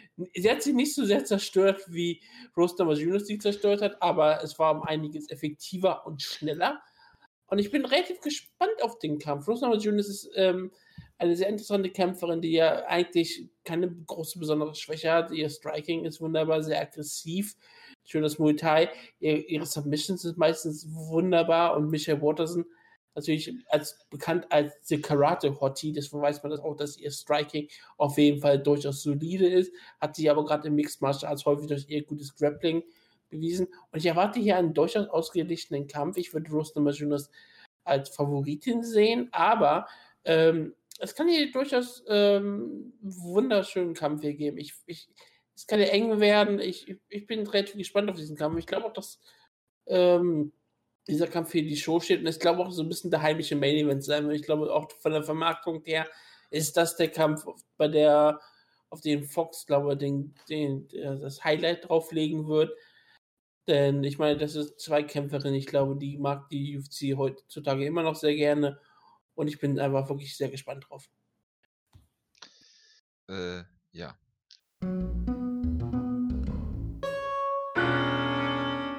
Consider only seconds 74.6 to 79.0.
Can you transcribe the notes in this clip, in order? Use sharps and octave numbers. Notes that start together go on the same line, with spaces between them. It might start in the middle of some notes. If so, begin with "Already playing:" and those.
F#3
A#1
B3
D#2
A#2
B3
C2
D1
A1
C#5
E1 C#4 D4 F4 F#6